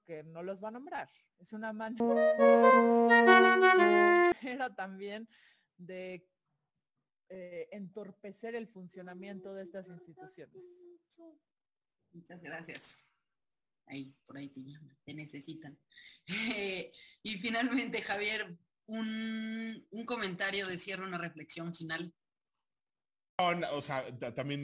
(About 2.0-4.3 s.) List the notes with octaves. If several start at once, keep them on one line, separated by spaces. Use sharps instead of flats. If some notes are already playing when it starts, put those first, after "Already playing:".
Already playing: A#3
C#5
D#5
A#3 C#5
C5
A#3
A#4
F#4
F#4
F#4
G#3 F4